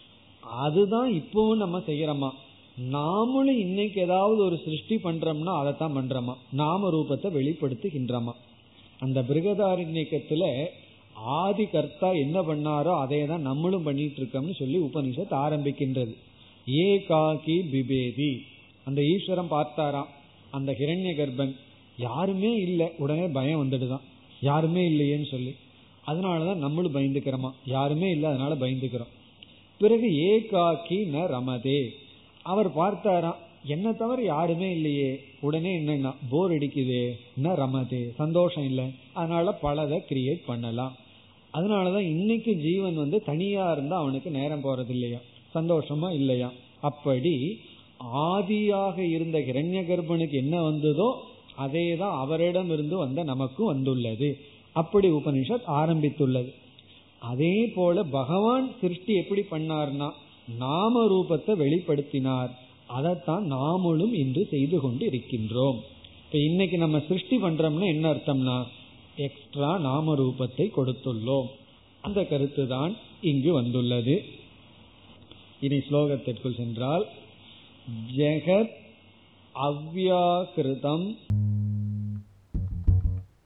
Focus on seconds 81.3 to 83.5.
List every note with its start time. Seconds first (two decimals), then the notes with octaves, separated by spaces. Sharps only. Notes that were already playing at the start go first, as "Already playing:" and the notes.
Already playing: G#2
82.54 F#2
82.71 F2
82.87 F#2
83.04 F#2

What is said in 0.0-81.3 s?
அதுதான் இப்பவும் நம்ம செய்யறோமா? நாமளும் இன்னைக்கு ஏதாவது ஒரு சிருஷ்டி பண்றோம்னா அதைத்தான் பண்றோமா? நாம ரூபத்தை வெளிப்படுத்துகின்றோமா? அந்த பிருகதாரண்யக்கத்துல ஆதி கர்த்தா என்ன பண்ணாரோ அதே தான் நம்மளும் பண்ணிட்டு இருக்கோம்னு சொல்லி உபனிஷத் ஆரம்பிக்கின்றது. ஏ பிபேதி. அந்த ஈஸ்வரம் பார்த்தாராம். அந்த ஹிரண்ய கர்ப்பன் யாருமே இல்லை. உடனே பயம் வந்துடுதான். யாருமே இல்லையேன்னு சொல்லி. அதனாலதான் நம்மளும் பயந்துக்கிறோமா? யாருமே இல்லை அதனால பயந்துக்கிறோம். பிறகு ஏ ந ரமதே. அவர் பார்த்தாராம். என்ன தவிர யாருமே இல்லையே. உடனே என்னன்னா போர் அடிக்குதே என்ன ரமதே சந்தோஷம் இல்லை. அதனால பலதை கிரியேட் பண்ணலாம். அதனாலதான் இன்னைக்கு ஜீவன் வந்து தனியா இருந்தா அவனுக்கு நேரம் போறது இல்லையா சந்தோஷமா இல்லையா? அப்படி ஆதியாக இருந்த கிரண்ய கர்ப்பனுக்கு என்ன வந்ததோ அதே தான் அவரிடம் இருந்து வந்த நமக்கும் வந்துள்ளது. அப்படி உபனிஷத் ஆரம்பித்துள்ளது. அதே போல பகவான் சிருஷ்டி எப்படி பண்ணார்னா நாம ரூபத்தை வெளிப்படுத்தினார். அதைத்தான் நாமளும் இன்று செய்து கொண்டு இருக்கின்றோம் இப்ப இன்னைக்கு நம்ம சிருஷ்டி பண்றோம்னா என்ன அர்த்தம்னா எக்ஸ்ட்ரா நாம ரூபத்தை கொடுத்துள்ளோம். அந்த கருத்து தான் இங்கு வந்துள்ளது. இனி ஸ்லோகத்திற்குள் சென்றால் ஜெகத் அவ்யாகிருதம்